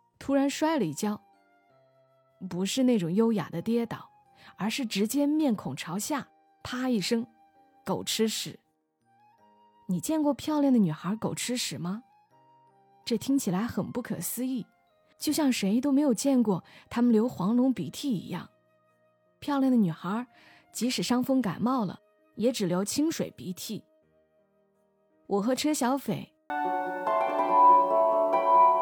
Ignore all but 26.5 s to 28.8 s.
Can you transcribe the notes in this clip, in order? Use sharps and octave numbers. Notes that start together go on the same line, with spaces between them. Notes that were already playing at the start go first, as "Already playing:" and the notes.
Already playing: D4 F#5 A5
F#3
F#3
A3 A5 C6
G5
D4 A5
G5 B5
F#3
F#3
A3
D4
F#3 G5 B5
F#3